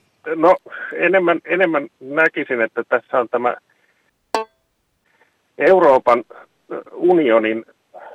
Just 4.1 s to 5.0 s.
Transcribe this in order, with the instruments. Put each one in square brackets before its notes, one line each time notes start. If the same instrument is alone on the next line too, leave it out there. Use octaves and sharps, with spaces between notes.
[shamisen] A3